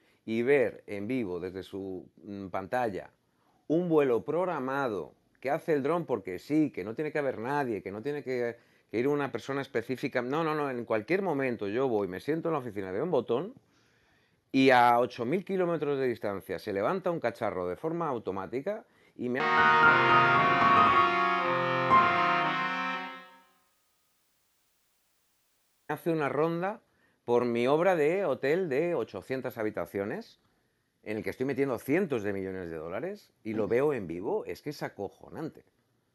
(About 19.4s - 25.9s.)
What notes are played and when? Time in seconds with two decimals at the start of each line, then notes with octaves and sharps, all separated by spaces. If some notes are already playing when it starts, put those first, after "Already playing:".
Already playing: D#3 A#3 D#4 F#4
19.57 F#6
19.83 C3 D#3 A#3 F4 F6
20.09 D#6
20.35 C#3 F#3 C4 F4 C#6
20.61 C#6
20.77 D#6
20.87 F#3 C#4 F4 C#6
21.39 C3 F3 C4
21.90 D#3 F#3 C4 F4 C6
22.42 F#3 C4 F#4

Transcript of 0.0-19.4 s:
y ver en vivo desde su mm, pantalla un vuelo programado que hace el dron porque sí, que no tiene que haber nadie, que no tiene que, ir una persona específica. No, no, no, en cualquier momento yo voy, me siento en la oficina, de un botón y a 8.000 kilómetros de distancia se levanta un cacharro de forma automática y me